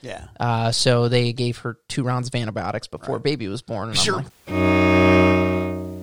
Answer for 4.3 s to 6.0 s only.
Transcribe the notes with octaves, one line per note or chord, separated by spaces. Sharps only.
F#2 D#4